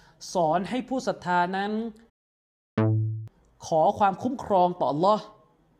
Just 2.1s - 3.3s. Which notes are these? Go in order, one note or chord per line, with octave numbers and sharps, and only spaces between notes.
A2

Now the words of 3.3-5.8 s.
ขอความคุ้มครองต่ออัลลอฮ์